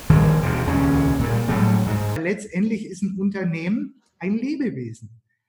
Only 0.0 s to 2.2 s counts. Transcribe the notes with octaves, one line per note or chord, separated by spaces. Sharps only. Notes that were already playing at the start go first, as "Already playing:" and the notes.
A#1 D#3 G3 G#3
E1 D#2 C3
D#1 C#2 A#2 C#4
A#2 G3
A2 F#3 G3 A3
G#2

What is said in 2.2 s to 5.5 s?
letztendlich ist ein Unternehmen ein Lebewesen.